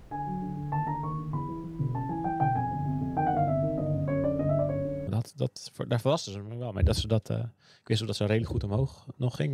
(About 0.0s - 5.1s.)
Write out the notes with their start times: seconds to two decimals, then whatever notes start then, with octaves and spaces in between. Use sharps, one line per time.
0.11 D3 G#5
0.27 F#3
0.42 D3
0.57 D3
0.72 D#2 A5
0.87 D3 A#5
1.03 D#2 C#6
1.17 D3
1.33 E2 B5
1.48 E3
1.64 E3
1.79 E1
1.94 C#3 A5
2.09 E3 G#5
2.24 E3 G5
2.40 E1 G5
2.55 F2 G#5
2.70 G1
2.86 C3
3.01 F2
3.16 D#3 G5
3.27 F#5
3.32 G1 F5
3.47 C3 E5
3.62 D#3
3.77 G1 D#5
3.93 F#2
4.08 F#2 C#5
4.24 D3 D5
4.38 G1 D#5
4.49 E5
4.54 D3 D5
4.69 F#2 C#5
4.85 D3